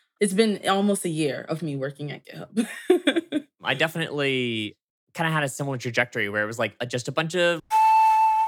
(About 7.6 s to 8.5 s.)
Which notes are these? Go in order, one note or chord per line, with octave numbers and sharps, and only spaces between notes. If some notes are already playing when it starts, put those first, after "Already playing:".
A5